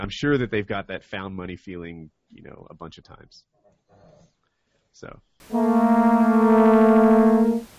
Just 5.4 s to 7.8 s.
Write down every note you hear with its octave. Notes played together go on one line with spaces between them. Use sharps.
A3 A#3